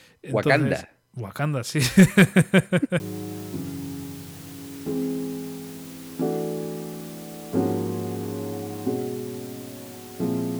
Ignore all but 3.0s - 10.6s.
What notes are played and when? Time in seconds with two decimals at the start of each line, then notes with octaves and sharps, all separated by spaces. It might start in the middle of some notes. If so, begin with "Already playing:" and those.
Already playing: G#2 D#3 F#3
3.52 F#2 C#3 E3
4.86 E3 G#3 C4
6.19 E3 A3 D4 F#4
7.53 G#2 F3 A#3 C#4 F#4
8.86 B2 G#3 C#4 F#4
10.19 A#2 F3 G#3 C4 E4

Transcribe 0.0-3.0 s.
Wakanda. Wakanda, sí.